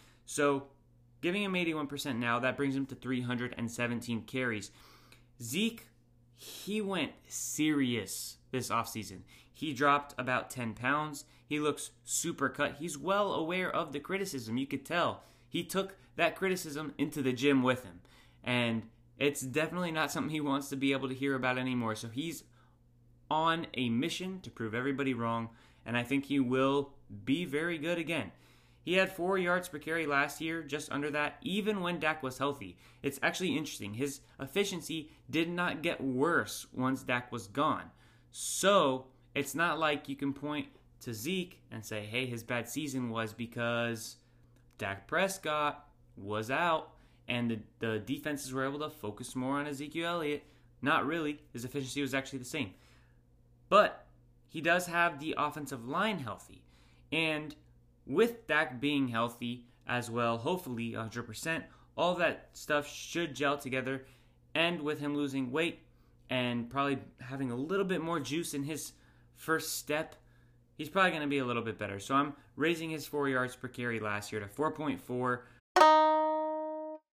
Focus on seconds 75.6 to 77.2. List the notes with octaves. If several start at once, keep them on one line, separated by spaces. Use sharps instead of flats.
F#4
D#4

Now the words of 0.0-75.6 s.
So giving him 81% now, that brings him to 317 carries. Zeke, he went serious this offseason. He dropped about 10 pounds. He looks super cut. He's well aware of the criticism. You could tell. He took that criticism into the gym with him. And it's definitely not something he wants to be able to hear about anymore. So he's on a mission to prove everybody wrong. And I think he will be very good again. He had four yards per carry last year, just under that, even when Dak was healthy. It's actually interesting. His efficiency did not get worse once Dak was gone. So it's not like you can point to Zeke and say, hey, his bad season was because Dak Prescott was out and the, the defenses were able to focus more on Ezekiel Elliott. Not really. His efficiency was actually the same. But he does have the offensive line healthy. And with Dak being healthy as well, hopefully 100%, all that stuff should gel together. And with him losing weight and probably having a little bit more juice in his first step, he's probably going to be a little bit better. So I'm raising his four yards per carry last year to 4.4,